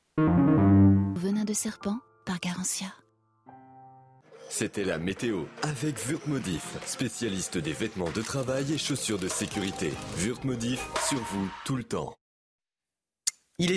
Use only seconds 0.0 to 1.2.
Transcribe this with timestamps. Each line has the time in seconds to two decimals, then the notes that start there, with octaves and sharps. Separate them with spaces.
0.18 D#3
0.28 F2
0.38 C#3
0.47 D#3
0.57 G2